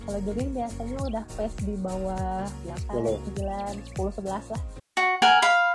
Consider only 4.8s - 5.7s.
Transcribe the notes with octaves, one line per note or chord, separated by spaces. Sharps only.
F#4
A#4 F#5 G#5
F5 B5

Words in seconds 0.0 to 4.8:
Kalau jogging biasanya udah pace di bawah 10. 8, 9, 10, 11 lah